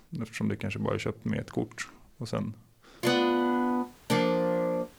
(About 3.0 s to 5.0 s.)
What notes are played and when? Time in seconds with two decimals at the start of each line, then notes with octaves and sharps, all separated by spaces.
3.03 B3 D4 F4
4.10 F3 A#3 D4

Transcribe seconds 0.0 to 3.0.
Eftersom det kanske bara är köpt med ett kort och sen